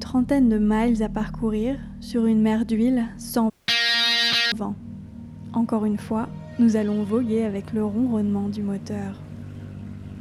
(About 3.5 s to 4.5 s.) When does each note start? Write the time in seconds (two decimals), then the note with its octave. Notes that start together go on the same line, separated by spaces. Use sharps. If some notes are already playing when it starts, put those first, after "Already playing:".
3.69 A#3
4.33 A#3